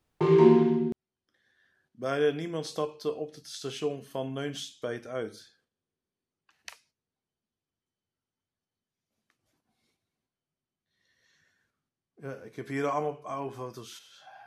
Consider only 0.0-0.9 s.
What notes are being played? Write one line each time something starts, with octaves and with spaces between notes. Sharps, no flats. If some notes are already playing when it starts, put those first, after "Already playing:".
D#3 E3 E4 F4 G4 A4
A#3 F#4 A#5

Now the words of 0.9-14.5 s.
Bijna niemand stapte op het station van Neunspeit uit. Ja, ik heb hier allemaal oude foto's.